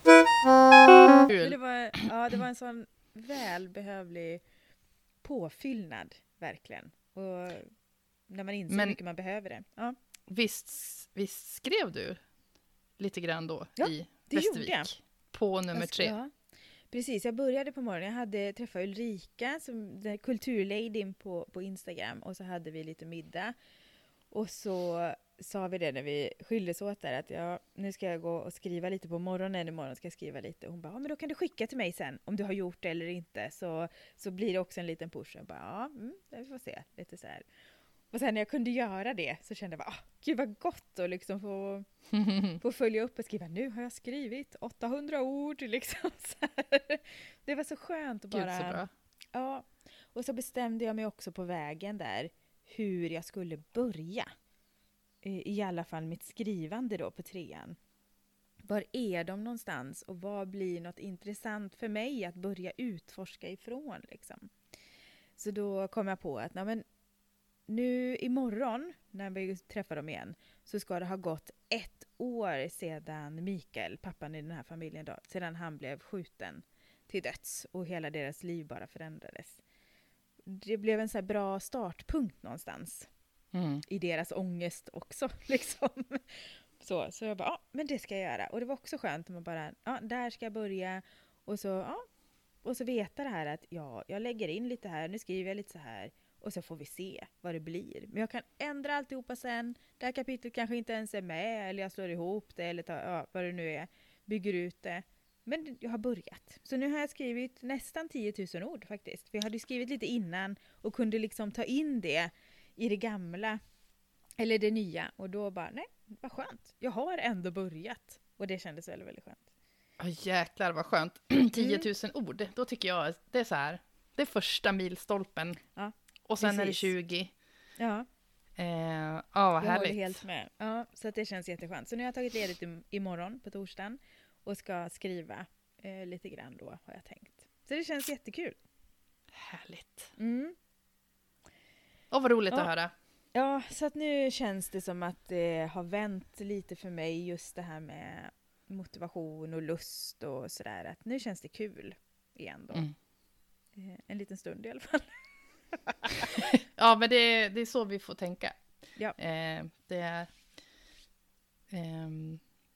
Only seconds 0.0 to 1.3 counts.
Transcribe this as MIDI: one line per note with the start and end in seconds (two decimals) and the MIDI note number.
0.07 0.20 64
0.07 0.20 71
0.26 0.43 82
0.45 1.22 60
0.72 0.83 80
0.88 1.06 66
1.08 1.24 61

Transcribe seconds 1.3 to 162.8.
Kul. Men det, var, ja, det var en sån välbehövlig påfyllnad, verkligen. Och när man inser Men- hur mycket man behöver det. Ja, Visst, visst skrev du lite grann då Ja, i det Västervik? På nummer Alltså, tre? Ja. Precis, jag började på morgonen. Jag hade träffat Ulrika, som den kulturladyn på, på Instagram, och så hade vi lite middag. Och så sa vi det när vi skildes åt där, att jag, nu ska jag gå och skriva lite på morgonen, imorgon ska jag skriva lite. Och hon bara, ja, men då kan du skicka till mig sen, om du har gjort det eller inte, så, så blir det också en liten push. Jag bara, ja, mm, vi får se, lite så här. Och sen när jag kunde göra det så kände jag bara, ah, gud vad gott att liksom få, få följa upp och skriva, nu har jag skrivit 800 ord, liksom. Så här. Det var så skönt att Gud bara... så bra. Ja, och så bestämde jag mig också på vägen där hur jag skulle börja. Eh, I alla fall mitt skrivande då på trean. Var är de någonstans och vad blir något intressant för mig att börja utforska ifrån liksom. Så då kom jag på att men, nu imorgon när vi träffar dem igen så ska det ha gått ett år sedan Mikael, pappan i den här familjen då, sedan han blev skjuten till döds och hela deras liv bara förändrades. Det blev en så här bra startpunkt någonstans Mm. i deras ångest också. Liksom. Så, så jag bara, ja, men det ska jag göra. Och det var också skönt att man bara, ja, där ska jag börja. Och så, ja, och så veta det här att ja, jag lägger in lite här, nu skriver jag lite så här. Och så får vi se vad det blir. Men jag kan ändra alltihopa sen. Det här kapitlet kanske inte ens är med, eller jag slår ihop det, eller tar, ja, vad det nu är. Bygger ut det. Men jag har börjat. Så nu har jag skrivit nästan 10 000 ord faktiskt. För jag hade skrivit lite innan och kunde liksom ta in det i det gamla. Eller det nya. Och då bara, nej, vad skönt. Jag har ändå börjat. Och det kändes väldigt, väldigt skönt. Oh, jäklar vad skönt. 10 000 ord, då tycker jag det är så här. Det är första milstolpen. Ja, och sen är det precis. 20. Ja, Eh, ja, vad jag härligt. helt med. Ja, så att det känns jätteskönt. Så nu har jag tagit ledigt im- imorgon på torsdagen och ska skriva eh, lite grann då, har jag tänkt. Så det känns jättekul. Härligt. Mm. Och vad roligt Ja. att höra. Ja, så att nu känns det som att det har vänt lite för mig just det här med motivation och lust och sådär. Att nu känns det kul igen då. Mm. Eh, En liten stund i alla fall. Ja, men det, det är så vi får tänka. Ja. Eh, det är... ehm,